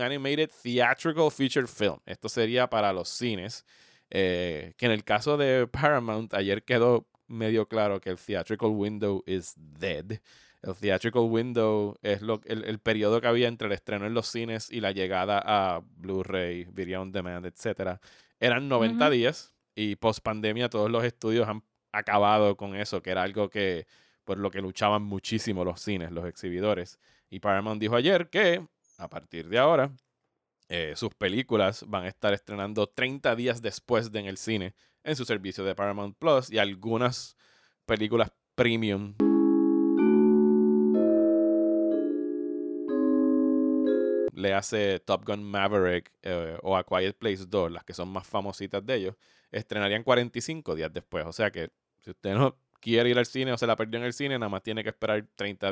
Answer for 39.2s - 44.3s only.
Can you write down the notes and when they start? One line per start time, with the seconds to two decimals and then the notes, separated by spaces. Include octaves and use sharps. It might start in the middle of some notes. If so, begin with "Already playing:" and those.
Already playing: G#3 C#4 E4 G#4
39.98 A3 D4 F#4
40.94 E4 A4 C5 D#5
41.91 D4 F4 G#4
42.88 C4 D#4 G#4 C#5
43.84 F4 G#4 C5